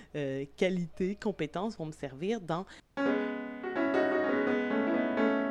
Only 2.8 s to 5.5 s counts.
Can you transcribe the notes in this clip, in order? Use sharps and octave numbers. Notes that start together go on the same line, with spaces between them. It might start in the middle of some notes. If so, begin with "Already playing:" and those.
C#4
G#3 B3
F#4
C#4 E4
D#4 F#4
D#4 F#4
C#4
G#3 B3
G#3 B3
A3 C#4
E4
B3 D#4
A3 C#4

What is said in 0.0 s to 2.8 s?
euh, qualités, compétences vont me servir dans